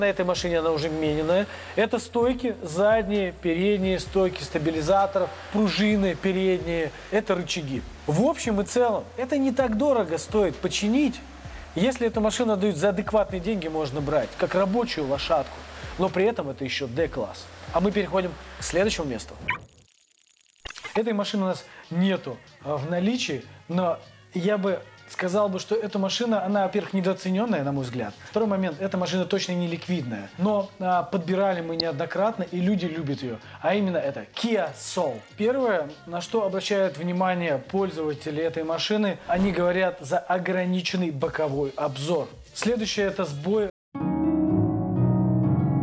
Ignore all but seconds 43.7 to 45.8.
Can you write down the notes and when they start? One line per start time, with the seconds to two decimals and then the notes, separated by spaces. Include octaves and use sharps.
43.95 C#4
44.00 D#2 D#3 F#3 D#4
44.23 E4
44.47 A1 G#2 F#3 F#4
44.95 E1 E2 B2 D#4
45.43 G#1 F#2 C#3 E3 C#4
45.59 C#4